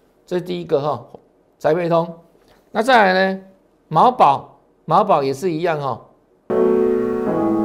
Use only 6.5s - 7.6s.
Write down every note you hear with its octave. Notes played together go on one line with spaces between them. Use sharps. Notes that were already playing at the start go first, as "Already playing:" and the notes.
Already playing: B2 F#3 A3
A2 E3 G#3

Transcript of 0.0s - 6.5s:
这是第一个哈，宅配通，那再来呢，毛宝毛宝也是一样哈，